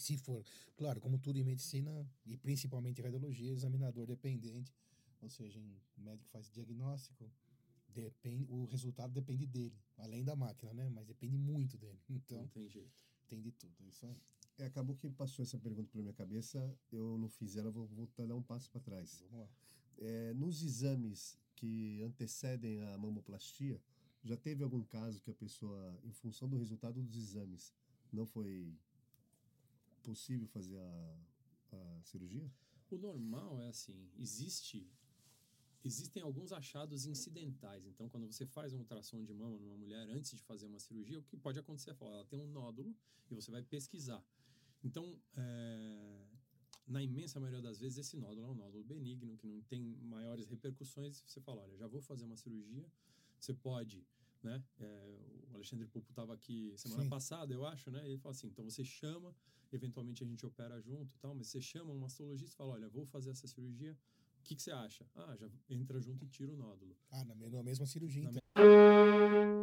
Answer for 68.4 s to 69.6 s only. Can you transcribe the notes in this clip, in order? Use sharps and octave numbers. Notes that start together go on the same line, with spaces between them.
G#3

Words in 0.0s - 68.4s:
se for, claro, como tudo em medicina e principalmente em radiologia, examinador dependente, ou seja, o médico faz diagnóstico, depende, o resultado depende dele, além da máquina, né? Mas depende muito dele. Então Não tem jeito. tem de tudo, é isso aí. É, acabou que passou essa pergunta pela minha cabeça, eu não fiz ela, vou voltar a dar um passo para trás. Vamos lá. É, nos exames que antecedem a mamoplastia, já teve algum caso que a pessoa, em função do resultado dos exames, não foi possível fazer a, a cirurgia? O normal é assim, existe existem alguns achados incidentais. Então, quando você faz um ultrassom de mama numa mulher antes de fazer uma cirurgia, o que pode acontecer é falar, ela tem um nódulo e você vai pesquisar. Então, é, na imensa maioria das vezes, esse nódulo é um nódulo benigno, que não tem maiores repercussões. Você fala, olha, já vou fazer uma cirurgia. Você pode, né? é, o Alexandre Pupo estava aqui semana Sim. passada, eu acho, né? Ele falou assim, então você chama, eventualmente a gente opera junto e tal, mas você chama um mastologista e fala, olha, vou fazer essa cirurgia, o que, que você acha? Ah, já entra junto e tira o nódulo. Ah, na, na mesma cirurgia, Na então.